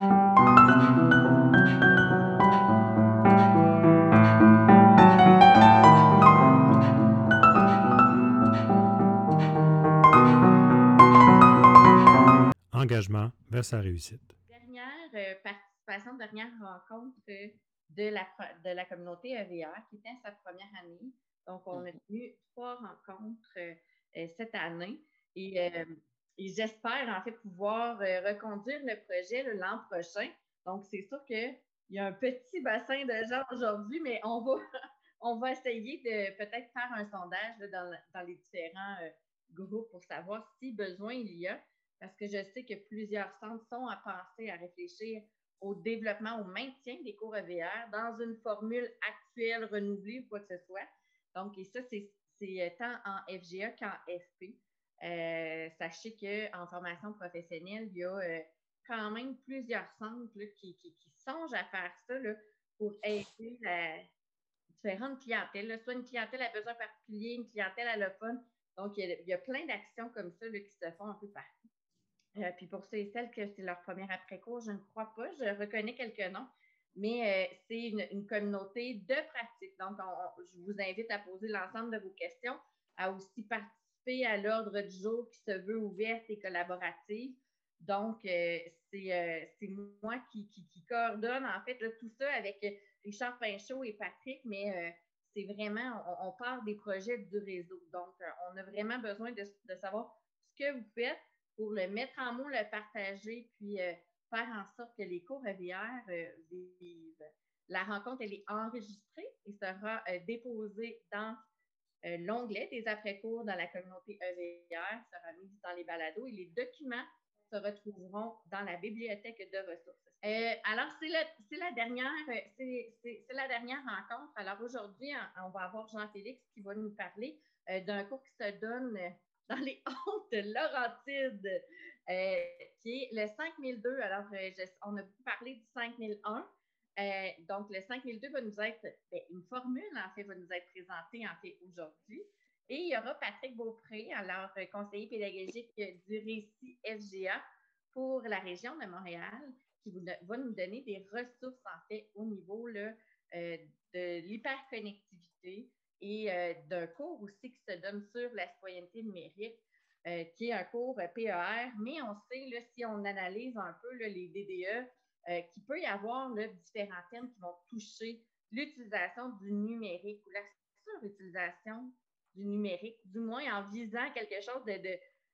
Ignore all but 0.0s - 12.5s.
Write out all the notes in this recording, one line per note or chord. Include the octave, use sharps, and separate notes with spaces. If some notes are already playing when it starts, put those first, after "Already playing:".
Already playing: G3
G3
B2 C6
D#6
E6
C3 F#6
E3
F#6
C3
F#3 G6
F#3 G6
F#6
F#3
G3 B5
A2
A2
G3
E3
E3
A2
A2
G3
F#3 A5
F#5
F#3
G5
A2 G5
A5
D#3 B5
G3
D#6
C6
C3
A2
A2
A2 F#6
E6
G3 D#6
B2
D#6
E6
B2
A2
G3
G3
D#3
D#3
D#3
C6
B2 D#6
F#3
B2
B2 C6
C6
B5
F#3
D#6
B2
C6
C6
F#3 B5
C6
C3
D#6